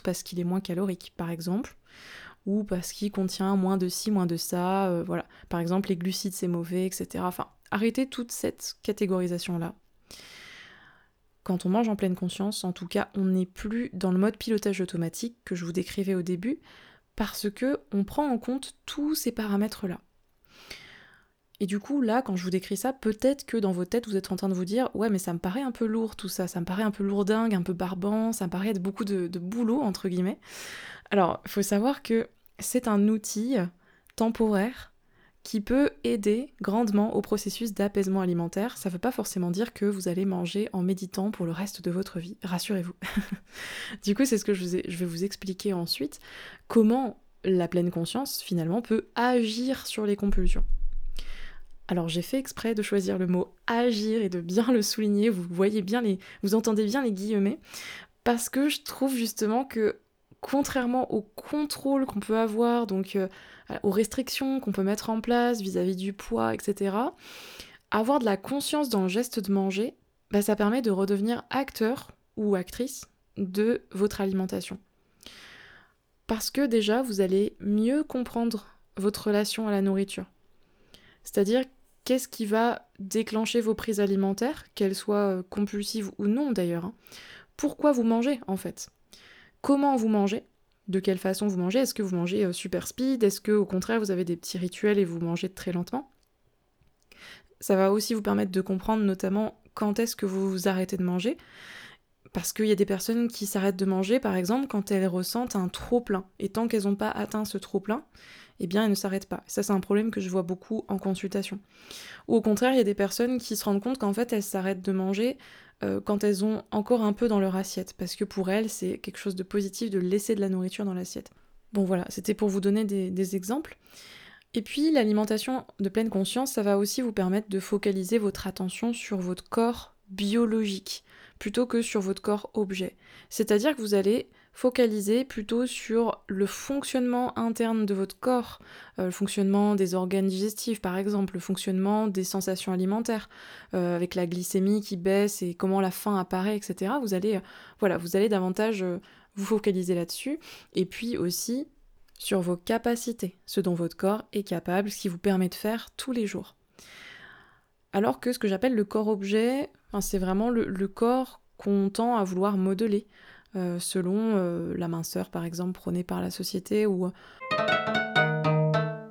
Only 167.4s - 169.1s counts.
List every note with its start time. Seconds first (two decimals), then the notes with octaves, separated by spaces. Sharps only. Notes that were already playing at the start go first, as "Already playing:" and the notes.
Already playing: C5
167.51 D#5
167.58 A3
167.68 E5 F#5
167.87 A3
167.95 F#5
168.16 D#3 F#5
168.44 D#3
168.74 A3